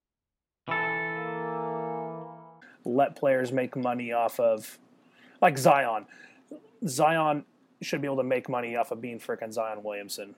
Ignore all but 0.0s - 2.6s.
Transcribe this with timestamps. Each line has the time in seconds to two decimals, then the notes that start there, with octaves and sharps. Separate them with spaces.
0.69 E3 A4
1.16 A#3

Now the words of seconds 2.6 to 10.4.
let players make money off of, like Zion. Zion should be able to make money off of being frickin' Zion Williamson.